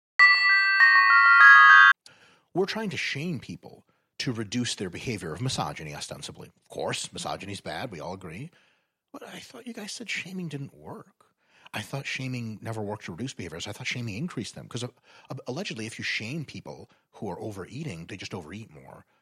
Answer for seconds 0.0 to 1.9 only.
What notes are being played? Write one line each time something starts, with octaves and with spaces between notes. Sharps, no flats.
D6 B6
D6
G6
G6
C#6 A#6
C#6
F6
F6
D#6 G#6
D#6
G6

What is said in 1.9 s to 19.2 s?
We're trying to shame people to reduce their behavior of misogyny, ostensibly. Of course, misogyny is bad. We all agree. But I thought you guys said shaming didn't work. I thought shaming never worked to reduce behaviors. I thought shaming increased them because uh, allegedly, if you shame people who are overeating, they just overeat more.